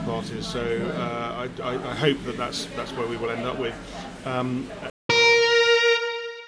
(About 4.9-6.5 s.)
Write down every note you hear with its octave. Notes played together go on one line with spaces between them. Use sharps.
A#4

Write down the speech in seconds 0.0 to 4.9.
parties. So uh, I, I, I, hope that that's that's where we will end up with. Um,